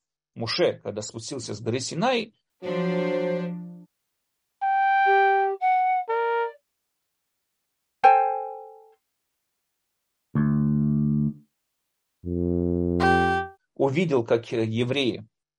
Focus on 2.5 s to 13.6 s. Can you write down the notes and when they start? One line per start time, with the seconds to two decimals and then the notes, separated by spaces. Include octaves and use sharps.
2.63 F3 F#3 D4 C5
4.63 G5
5.05 G4
5.60 F#5
6.09 A#4 D5
8.04 A4 C5 G5 G#5
10.35 D2
12.26 F2
13.00 G4